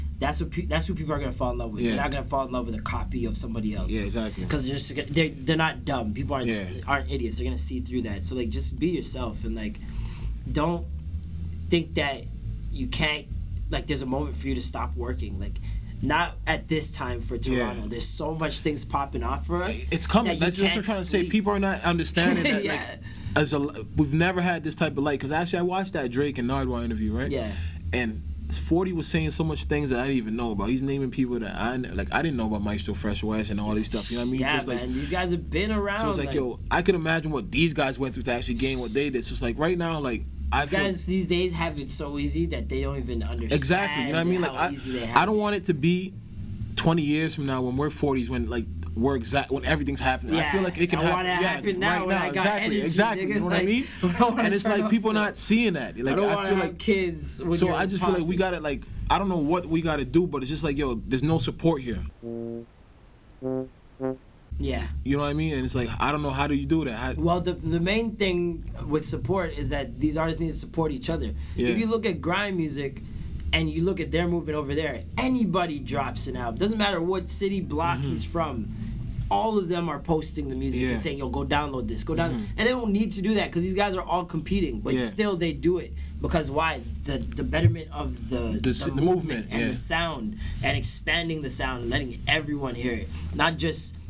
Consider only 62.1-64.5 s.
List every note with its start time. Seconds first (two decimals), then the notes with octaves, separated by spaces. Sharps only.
62.23 A#2
63.43 C3
64.01 C3